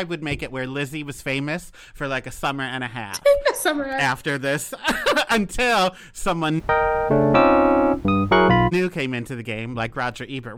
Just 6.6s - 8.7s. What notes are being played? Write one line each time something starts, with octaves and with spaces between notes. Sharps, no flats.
A#4 D#5 G5
C#3 A3 C#4 D4
C4 C#4 D#4 F4 D6 E6
G2 D#6
F#3 E4 G#4 A#4 C#6 F#6
B1 F4 B5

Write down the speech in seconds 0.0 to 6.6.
would make it where Lizzie was famous for like a summer and a half Summer. after this until someone